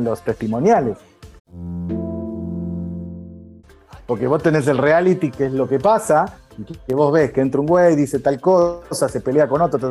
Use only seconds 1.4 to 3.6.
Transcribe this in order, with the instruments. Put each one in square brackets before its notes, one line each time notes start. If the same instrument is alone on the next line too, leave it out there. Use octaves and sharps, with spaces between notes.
[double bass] F2
[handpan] F3 A3 E4
[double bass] F2